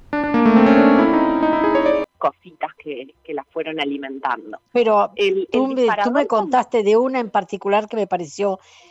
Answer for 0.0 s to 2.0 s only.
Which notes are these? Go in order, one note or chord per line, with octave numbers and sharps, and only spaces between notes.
D4
D4
A#3
A3
C4
C#4
D4
E4
D#4
D#4
E4
G#4
C#5
D5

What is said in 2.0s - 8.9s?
cositas que, que las fueron alimentando. Pero tú, me, contaste de una en particular que me pareció